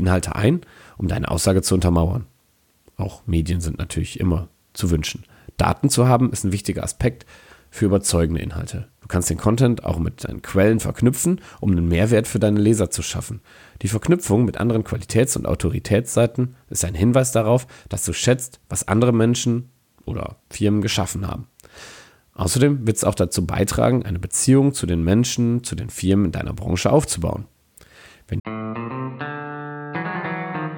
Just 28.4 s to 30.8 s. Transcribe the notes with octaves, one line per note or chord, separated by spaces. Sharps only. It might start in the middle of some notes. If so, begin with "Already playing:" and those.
A2
A#2
C3
D3
E3 F#3
F#3 G#3
F3 G3
E3 F#3
D#3 F3